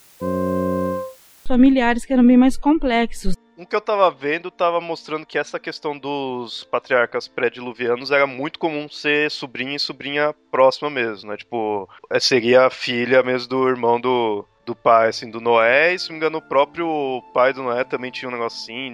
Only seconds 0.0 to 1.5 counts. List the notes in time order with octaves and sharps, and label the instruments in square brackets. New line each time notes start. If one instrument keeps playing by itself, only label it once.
[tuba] F#2 [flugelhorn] C5